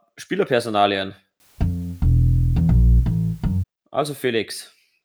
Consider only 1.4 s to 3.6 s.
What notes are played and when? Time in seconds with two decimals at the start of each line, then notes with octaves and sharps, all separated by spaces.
1.61 F2
2.02 E1
2.56 E2
2.69 A#1
3.06 A1
3.43 F#2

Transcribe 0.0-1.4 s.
Spielerpersonalien.